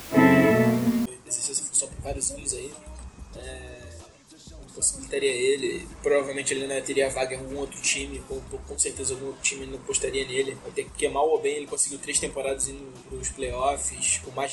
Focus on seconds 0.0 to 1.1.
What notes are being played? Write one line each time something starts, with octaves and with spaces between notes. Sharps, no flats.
F#2 C#3 C4 E4 A4 E5
B2 A3 A#3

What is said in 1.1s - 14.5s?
exerceu essa função por vários anos aí. É, possibilitaria ele. Provavelmente ele não teria vaga em algum outro time, com, com certeza algum outro time não postaria nele. Até que mal ou bem ele conseguiu três temporadas indo para os playoffs, com mais